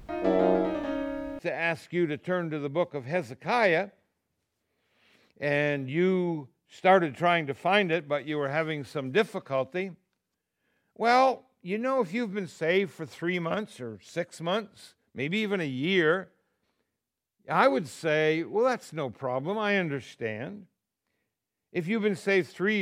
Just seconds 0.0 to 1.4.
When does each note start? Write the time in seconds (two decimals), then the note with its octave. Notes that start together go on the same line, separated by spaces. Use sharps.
0.09 D#4 F4
0.24 F#2 D4 E4
0.39 D#4 F4
0.55 E4
0.65 D#4
0.75 D4
0.83 C#4 D#4